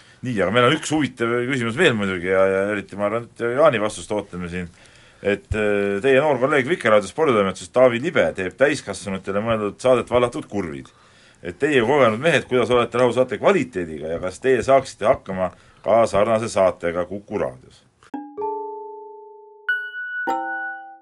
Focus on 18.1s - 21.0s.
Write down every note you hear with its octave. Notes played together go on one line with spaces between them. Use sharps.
D4
G#4 A4 A5
F#6
E4 C5 G5 E6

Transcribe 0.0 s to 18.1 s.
nii, aga meil on üks huvitav küsimus veel muidugi ja, ja eriti ma arvan, et Jaani vastust ootame siin et äh, teie noor kolleeg Vikerraadio sporditoimetusest Taavi Libe teeb täiskasvanutele mõeldud saadet Vallatud kurvid. et teie kogenud mehed, kuidas olete rahul saate kvaliteediga ja kas teie saaksite hakkama ka sarnase saatega Kuku raadios?